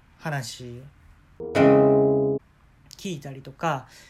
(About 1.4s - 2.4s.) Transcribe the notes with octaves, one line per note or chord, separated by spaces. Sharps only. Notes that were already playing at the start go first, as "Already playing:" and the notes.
Already playing: E2 A#3
C#3 E3 G#3 C4